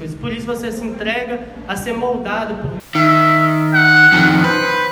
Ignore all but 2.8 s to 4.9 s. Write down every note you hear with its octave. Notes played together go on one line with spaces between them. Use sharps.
D#3 E5
F#5
F2 D#3
B4 C5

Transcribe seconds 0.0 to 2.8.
coisas, por isso você se entrega a ser moldado por